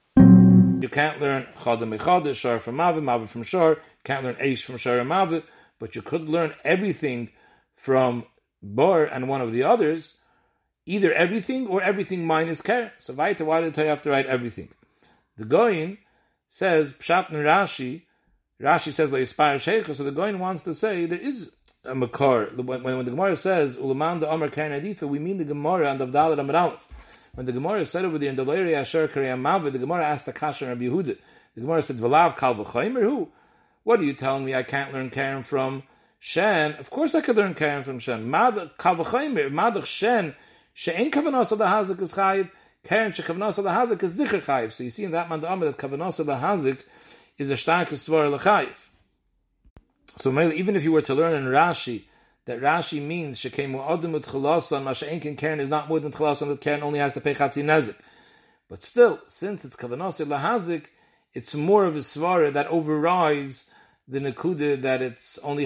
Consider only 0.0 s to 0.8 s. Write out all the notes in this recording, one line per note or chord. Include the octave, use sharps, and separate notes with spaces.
A#2 F#3 C4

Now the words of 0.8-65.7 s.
you can't learn Chadam Echad, Shar from Mavi, Mavi from Shar, can't learn Eish from Shar and Mavi, but you could learn everything from Bor and one of the others, either everything or everything minus Keren. So why did I have to write everything? The Goyin says, Pshat Rashi, Rashi says, Le'ispire Sheikha, so the Goyin wants to say there is a Makar. When, when the Gemara says, Ulaman the Amr Keren Adifa, we mean the Gemara and the Avdalat Amr Aleph. When the Gemara said over there in the Leiri Asher Kariyam Mavid, the Gemara asked the Kasha Rabbi Yehuda. The Gemara said, V'lav Kal V'chaymer, who? What are you telling me? I can't learn Karen from Shen. Of course, I could learn Karen from Shen. Madach Shen. She'en kavanos of hazik is chayiv. Karen shekavanos of the hazik is zicher chayiv. So you see in that man the that kavanos of hazik is a stark svar lechayiv. So even if you were to learn in Rashi that Rashi means shekemu adam with chalasan, masha'enkin Karen is not more than chalasan that Karen only has to pay chatzi nezik. But still, since it's kavanos of hazik, it's more of a svara that overrides the nekuda that it's only